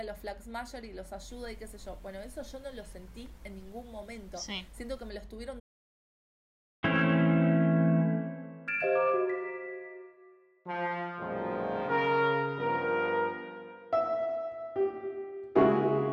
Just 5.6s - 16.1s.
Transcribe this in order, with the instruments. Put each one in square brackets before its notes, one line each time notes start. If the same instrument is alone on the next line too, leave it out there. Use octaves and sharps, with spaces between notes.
[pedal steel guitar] E3 A3 C4 C#4 E4
[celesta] F6 G#6 A6 D7 E7
G4 C5 D#5 F5 G#6 E7
C5 A#5 D6
F#4
B6
[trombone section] F3
B1 F#2 A#2 D#3 F3 G#3
C#3 A#4
G2 F3 B3 A#4
[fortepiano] E5
G4
C#3 G#3 E4 F#4 G#4 A#4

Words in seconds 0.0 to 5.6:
los Flaxmayer y los ayuda y qué sé yo. Bueno, eso yo no lo sentí en ningún momento. Siento que me lo estuvieron